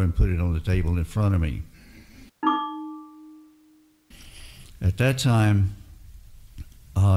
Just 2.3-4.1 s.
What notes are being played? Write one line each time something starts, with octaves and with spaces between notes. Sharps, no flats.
D#4 D6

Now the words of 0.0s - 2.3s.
and put it on the table in front of me.